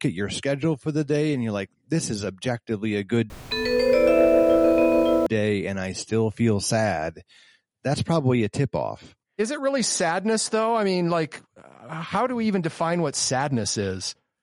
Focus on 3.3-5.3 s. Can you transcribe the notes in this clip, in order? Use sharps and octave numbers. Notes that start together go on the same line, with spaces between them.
B3 A4
B3 B4
B3 C5
E4 D5
E4 E5
E4
B3
E4
B3
B3
B3
E4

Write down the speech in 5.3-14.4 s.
day and I still feel sad. That's probably a tip off. Is it really sadness though? I mean, like, uh, how do we even define what sadness is?